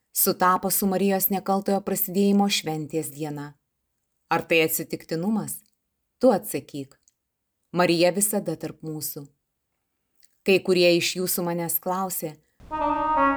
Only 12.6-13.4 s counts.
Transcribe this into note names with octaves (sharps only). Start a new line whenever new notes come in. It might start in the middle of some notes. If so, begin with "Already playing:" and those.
D#4
D4
D#4
C#4